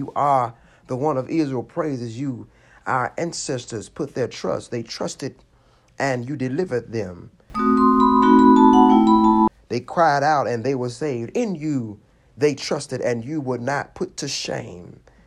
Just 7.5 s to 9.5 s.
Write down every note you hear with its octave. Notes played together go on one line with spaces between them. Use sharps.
A3 C4 F#4 D#6
C6
B5
A3 C4 D#4 F#4 B5
B5
A5
F#5
A3 E4 G5
B5
A5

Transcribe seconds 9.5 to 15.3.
They cried out and they were saved. In you they trusted and you were not put to shame.